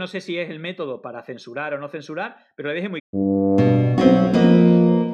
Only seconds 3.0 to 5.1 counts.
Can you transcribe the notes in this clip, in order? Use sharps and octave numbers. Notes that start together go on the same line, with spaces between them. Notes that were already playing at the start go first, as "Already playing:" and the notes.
G2
B2
B1 C4 C#4 F#4
F3 A#3 B4 D#5